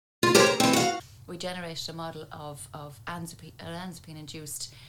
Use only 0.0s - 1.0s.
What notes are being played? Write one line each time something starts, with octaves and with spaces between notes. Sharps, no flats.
F4
G4 A#4 C5 C#5
A#5
E3 C4
F#4 F5